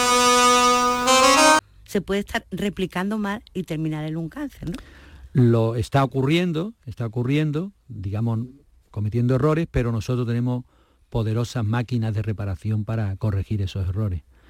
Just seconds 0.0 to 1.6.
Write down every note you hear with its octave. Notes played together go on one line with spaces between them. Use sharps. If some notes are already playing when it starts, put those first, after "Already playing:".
Already playing: B3
C4
C#4
D#4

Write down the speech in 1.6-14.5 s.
se puede estar replicando mal y terminar en un cáncer, ¿no? Lo está ocurriendo, está ocurriendo, digamos, cometiendo errores, pero nosotros tenemos poderosas máquinas de reparación para corregir esos errores.